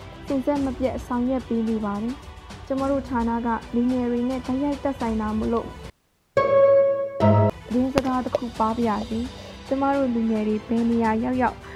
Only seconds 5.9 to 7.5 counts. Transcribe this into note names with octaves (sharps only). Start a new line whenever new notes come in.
C#5
G#2 E5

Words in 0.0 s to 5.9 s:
စင်ဆက်မပြတ်ဆောင်ရွက်ပေးနေပါတယ်။ကျမတို့ဌာနကလူငယ်တွေနဲ့တိုက်ရိုက်သက်ဆိုင်တာမလို့